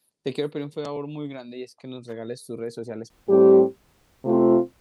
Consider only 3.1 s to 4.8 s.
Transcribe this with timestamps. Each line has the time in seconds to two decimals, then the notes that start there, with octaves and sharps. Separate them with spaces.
3.29 A2 G3 C4 G4
4.25 C3 A3 C4 F4